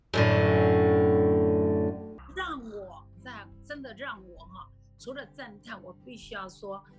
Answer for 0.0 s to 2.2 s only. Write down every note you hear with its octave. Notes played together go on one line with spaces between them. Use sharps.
F#2 A2 D3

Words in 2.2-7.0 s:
让我在真的让我哈，除了赞叹，我必须要说，